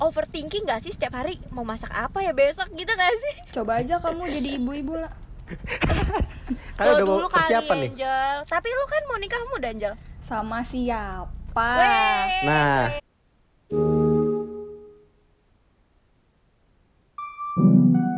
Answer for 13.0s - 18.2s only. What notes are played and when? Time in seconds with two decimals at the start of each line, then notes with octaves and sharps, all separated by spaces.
13.71 D#2 G#4
17.18 D6
17.56 C#3 E3 F#3 G3 B3
17.94 F#5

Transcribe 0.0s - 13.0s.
overthinking gak sih setiap hari? Mau masak apa ya besok? Gitu gak sih? coba aja kamu jadi ibu-ibu lah Udah mau dulu kali persiapan nih. Angel Tapi lu kan mau nikah muda Angel sama siapa Weh, Nah.